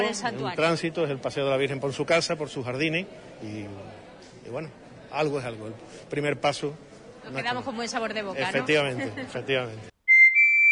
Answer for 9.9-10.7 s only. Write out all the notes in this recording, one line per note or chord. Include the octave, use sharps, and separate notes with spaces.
C7
D7